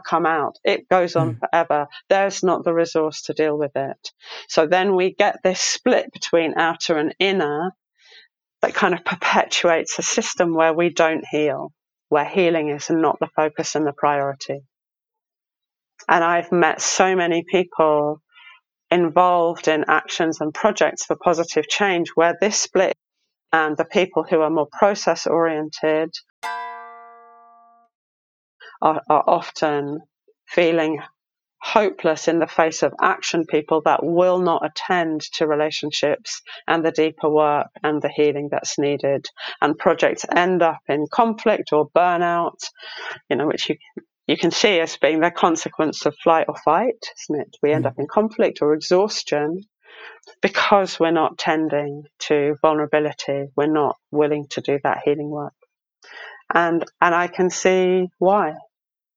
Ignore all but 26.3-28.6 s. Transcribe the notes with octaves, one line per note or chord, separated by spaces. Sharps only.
A#3 A5 B5 G6